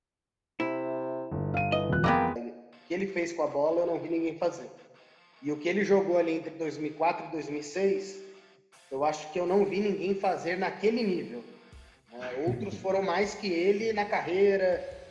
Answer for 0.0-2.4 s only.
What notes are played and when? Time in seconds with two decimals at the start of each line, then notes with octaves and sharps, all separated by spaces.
0.60 C3 E4
1.31 G1 G2
1.54 F5 D#7
1.72 E3 D#5
1.89 D#1 F2 F#6
2.04 E3 G#3 A#3 B3 G5 D6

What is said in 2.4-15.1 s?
Ele, o que ele fez com a bola eu não vi ninguém fazer. E o que ele jogou ali entre 2004 e 2006, eu acho que eu não vi ninguém fazer naquele nível. É, outros foram mais que ele na carreira,